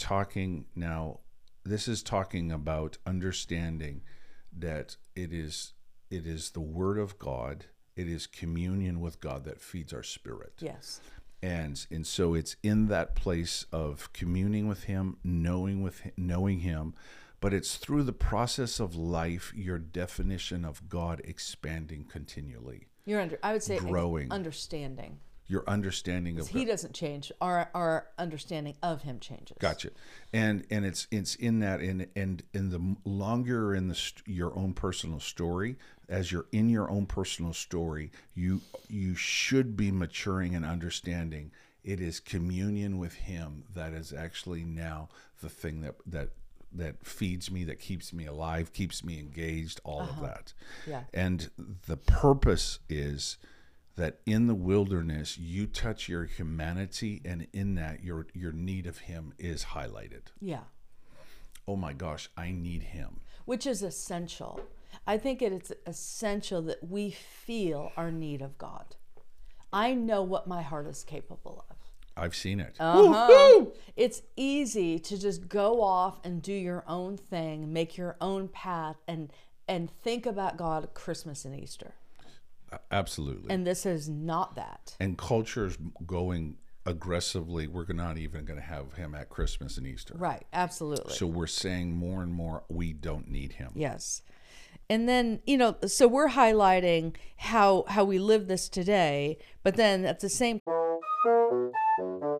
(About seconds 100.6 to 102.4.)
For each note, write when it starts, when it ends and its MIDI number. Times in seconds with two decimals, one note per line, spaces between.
100.68 100.92 52
101.02 101.21 87
101.25 101.45 58
101.50 101.64 47
101.74 101.94 81
101.98 102.14 42
102.21 102.33 50